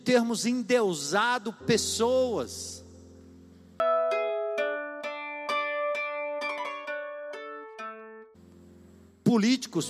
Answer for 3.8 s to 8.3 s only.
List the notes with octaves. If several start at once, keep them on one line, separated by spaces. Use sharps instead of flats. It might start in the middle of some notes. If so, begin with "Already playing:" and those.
Already playing: B3 E5 E6
G#4
D4
D4
D4 D5 D6
D4
D4 D6
C#6
B5
C#5 C#6
D4
A4
A3